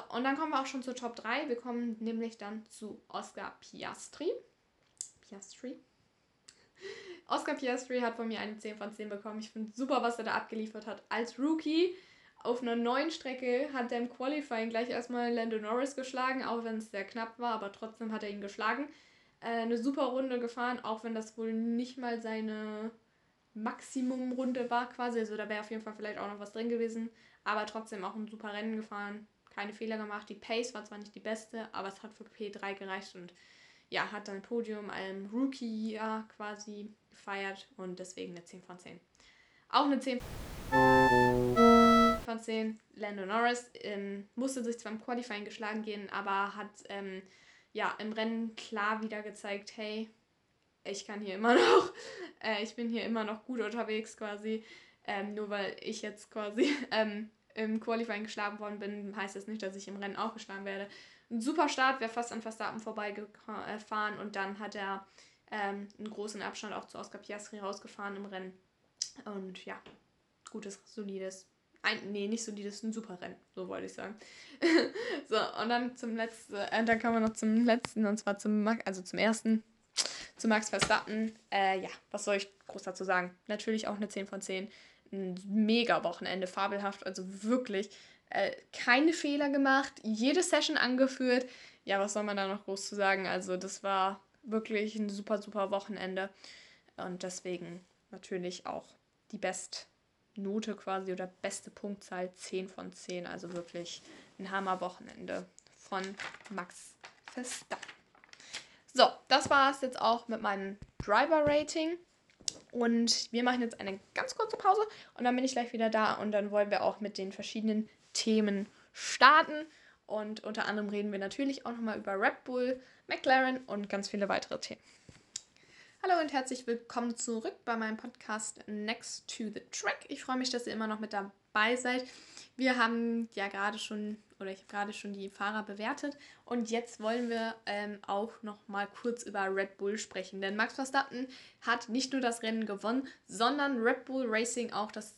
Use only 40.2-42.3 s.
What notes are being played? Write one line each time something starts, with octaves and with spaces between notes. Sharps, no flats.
C3 C4 A5
B2
A#3 E5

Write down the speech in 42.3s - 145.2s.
von 10. Lando Norris ähm, musste sich zwar im Qualifying geschlagen gehen, aber hat ähm, ja im Rennen klar wieder gezeigt, hey, ich kann hier immer noch, äh, ich bin hier immer noch gut unterwegs quasi. Ähm, nur weil ich jetzt quasi ähm, im Qualifying geschlagen worden bin, heißt das nicht, dass ich im Rennen auch geschlagen werde. Ein super Start, wäre fast an Verstappen vorbeigefahren und dann hat er ähm, einen großen Abstand auch zu Oscar Piastri rausgefahren im Rennen. Und ja, gutes, solides, ein, nee, nicht solides, ein super Rennen, so wollte ich sagen. so, und dann zum letzten, äh, dann kommen wir noch zum letzten, und zwar zum Max, also zum ersten, zu Max Verstappen. Äh, ja, was soll ich groß dazu sagen? Natürlich auch eine 10 von 10 ein mega Wochenende, fabelhaft, also wirklich äh, keine Fehler gemacht, jede Session angeführt. Ja, was soll man da noch groß zu sagen? Also das war wirklich ein super, super Wochenende und deswegen natürlich auch die Bestnote quasi oder beste Punktzahl 10 von 10. Also wirklich ein Hammer-Wochenende von Max Verstappen. So, das war es jetzt auch mit meinem Driver-Rating. Und wir machen jetzt eine ganz kurze Pause und dann bin ich gleich wieder da und dann wollen wir auch mit den verschiedenen Themen starten. Und unter anderem reden wir natürlich auch nochmal über Red Bull, McLaren und ganz viele weitere Themen. Hallo und herzlich willkommen zurück bei meinem Podcast Next to the Track. Ich freue mich, dass ihr immer noch mit dabei seid. Wir haben ja gerade schon oder ich habe gerade schon die Fahrer bewertet und jetzt wollen wir ähm, auch noch mal kurz über Red Bull sprechen, denn Max Verstappen hat nicht nur das Rennen gewonnen, sondern Red Bull Racing auch das